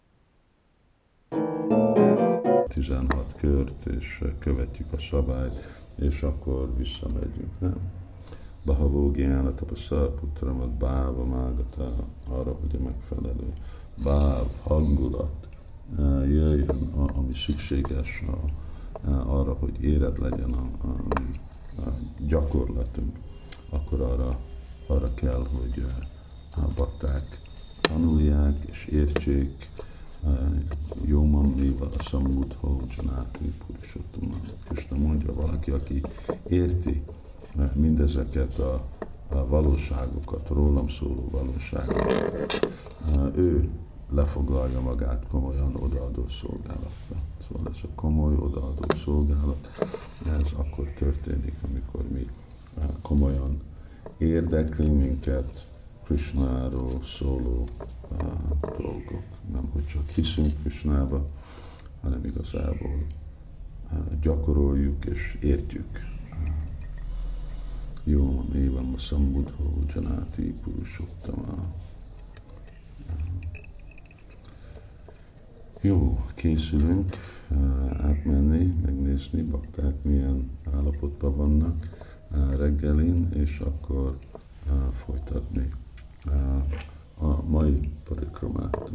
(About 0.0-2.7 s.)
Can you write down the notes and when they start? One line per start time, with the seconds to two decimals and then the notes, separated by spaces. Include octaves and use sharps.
1.32 D2 G#2 D#3 E3
1.70 D#2 A#2 A3 D5 A5
1.96 F#2 B2 D#3 F3 G3 G#3
2.16 D2 F3 A#3 G4 B4 D5
2.44 A2 C#3 B3 F4 F#4